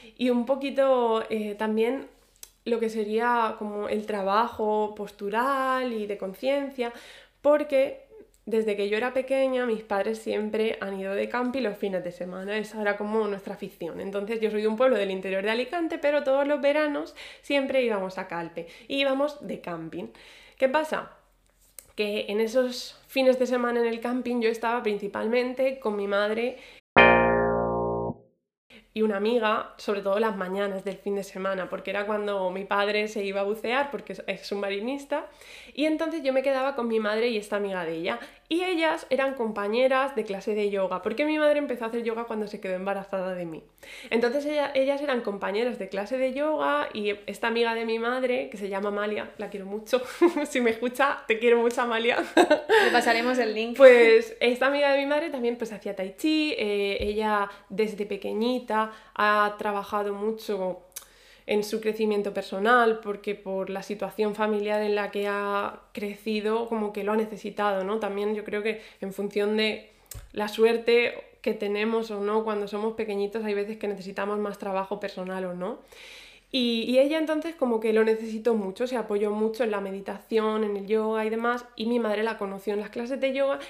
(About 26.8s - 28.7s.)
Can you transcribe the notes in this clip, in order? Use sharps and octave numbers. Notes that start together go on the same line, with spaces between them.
A#1 A#2 F4 D#5 G5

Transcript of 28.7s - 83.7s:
y una amiga, sobre todo las mañanas del fin de semana, porque era cuando mi padre se iba a bucear, porque es- submarinista, y entonces yo me quedaba con mi madre y esta amiga de ella. Y ellas eran compañeras de clase de yoga, porque mi madre empezó a hacer yoga cuando se quedó embarazada de mí. Entonces ella- ellas eran compañeras de clase de yoga y esta amiga de mi madre, que se llama Amalia, la quiero mucho, si me escucha, te quiero mucho Amalia. Le pasaremos el link. Pues esta amiga de mi madre también pues hacía tai chi, eh, ella desde pequeñita ha trabajado mucho en su crecimiento personal porque por la situación familiar en la que ha crecido como que lo ha necesitado, ¿no? También yo creo que en función de la suerte que tenemos o no cuando somos pequeñitos hay veces que necesitamos más trabajo personal o no. Y, y ella entonces como que lo necesitó mucho, se apoyó mucho en la meditación, en el yoga y demás, y mi madre la conoció en las clases de yoga